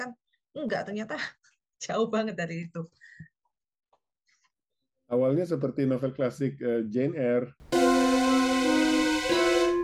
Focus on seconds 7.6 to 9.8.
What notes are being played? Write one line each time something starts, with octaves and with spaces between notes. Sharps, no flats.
C4 F4 B4 C5 F#5
D#4
E4 F4 C#5 B5